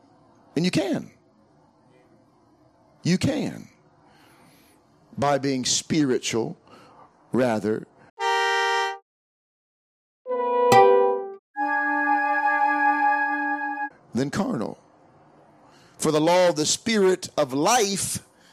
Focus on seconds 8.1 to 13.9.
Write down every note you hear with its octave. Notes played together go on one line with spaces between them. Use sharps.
G4 A#4
A#3 C4 B4
G4
D4 G#5 G#6